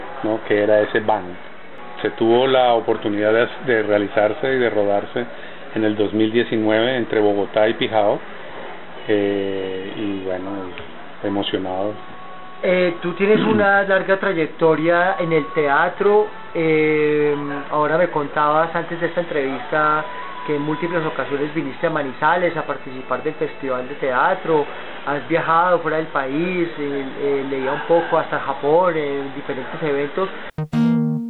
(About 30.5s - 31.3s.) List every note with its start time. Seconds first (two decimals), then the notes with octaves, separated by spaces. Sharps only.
30.58 D#3
30.73 D#3 A#3
30.84 E3
30.97 D#3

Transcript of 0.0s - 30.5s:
¿no? que era ese band. Se tuvo la oportunidad de, de realizarse y de rodarse en el 2019 entre Bogotá y Pijao. Eh, y bueno, emocionado eh, tú tienes una larga trayectoria en el teatro. Eh, ahora me contabas antes de esta entrevista que en múltiples ocasiones viniste a Manizales a participar del Festival de Teatro. Has viajado fuera del país, eh, eh leía un poco hasta Japón en diferentes eventos